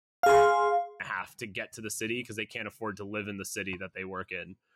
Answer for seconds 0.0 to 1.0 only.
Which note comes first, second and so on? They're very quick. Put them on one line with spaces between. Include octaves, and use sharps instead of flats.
F5 G#4 C6